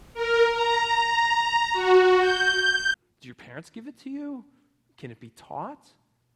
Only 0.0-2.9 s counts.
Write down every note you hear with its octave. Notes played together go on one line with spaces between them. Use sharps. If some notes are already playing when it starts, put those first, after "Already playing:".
A#4
A#5
F#4
G6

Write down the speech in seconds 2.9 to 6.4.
Do your parents give it to you? Can it be taught?